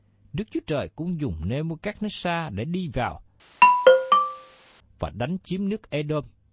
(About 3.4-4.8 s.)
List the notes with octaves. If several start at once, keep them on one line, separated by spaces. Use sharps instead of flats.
B5
C5
D6